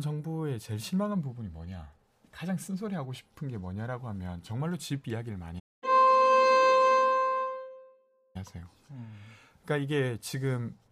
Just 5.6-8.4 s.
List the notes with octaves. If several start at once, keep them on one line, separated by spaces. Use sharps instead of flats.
C5 C6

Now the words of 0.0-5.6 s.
정부의 제일 실망한 부분이 뭐냐? 가장 쓴소리 하고 싶은 게 뭐냐라고 하면 정말로 집 이야기를 많이